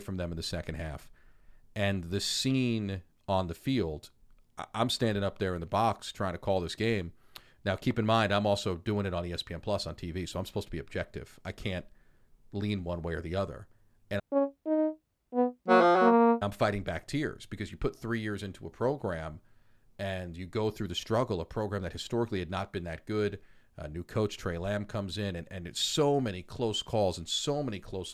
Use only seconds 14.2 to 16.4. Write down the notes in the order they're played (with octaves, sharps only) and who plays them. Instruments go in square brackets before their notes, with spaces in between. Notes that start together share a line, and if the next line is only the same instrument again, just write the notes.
[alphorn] C#4
D#4
B3
[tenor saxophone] F#3 [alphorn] A#3
[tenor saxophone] F3
F#3
[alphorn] A#3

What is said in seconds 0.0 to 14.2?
from them in the second half, and the scene on the field. I'm standing up there in the box trying to call this game. Now, keep in mind, I'm also doing it on ESPN Plus on TV, so I'm supposed to be objective. I can't lean one way or the other. And